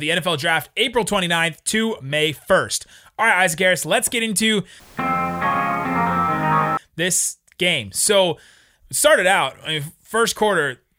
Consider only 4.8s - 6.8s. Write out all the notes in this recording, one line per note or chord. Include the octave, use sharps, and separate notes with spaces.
F2 C4
C#3 F3 G#3 C#4
F2 C4
A#3
C4
D#3 G#3
D#4
C#4
C4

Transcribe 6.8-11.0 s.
this game. So, started out, I mean, first quarter,